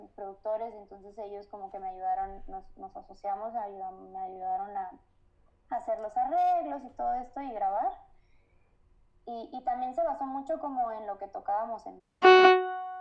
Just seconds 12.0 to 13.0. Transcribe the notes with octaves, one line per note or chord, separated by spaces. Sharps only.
F#4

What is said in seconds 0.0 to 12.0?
y mis productores, entonces ellos como que me ayudaron, nos, nos asociamos, me ayudaron a hacer los arreglos y todo esto y grabar. Y, también se basó mucho como en lo que tocábamos en